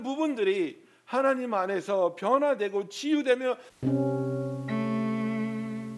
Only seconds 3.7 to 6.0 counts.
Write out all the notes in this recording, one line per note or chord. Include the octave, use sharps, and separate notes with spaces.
C3 C4 C#4
A3